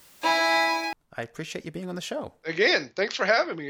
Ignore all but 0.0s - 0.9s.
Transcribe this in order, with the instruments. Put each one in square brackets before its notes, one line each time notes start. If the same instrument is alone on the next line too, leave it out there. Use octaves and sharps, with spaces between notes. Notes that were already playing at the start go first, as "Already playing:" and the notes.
[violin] E4 [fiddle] G#5